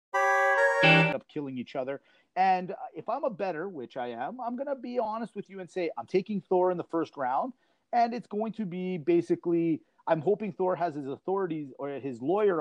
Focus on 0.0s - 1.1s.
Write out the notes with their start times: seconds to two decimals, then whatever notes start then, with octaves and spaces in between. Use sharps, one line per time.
0.14 G4 C#5 B5
0.57 A#4 A#5
0.83 E3 D4 G4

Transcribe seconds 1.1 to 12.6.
up killing each other? And uh, if I'm a better, which I am, I'm gonna be honest with you and say I'm taking Thor in the first round, and it's going to be basically I'm hoping Thor has his authorities or his lawyer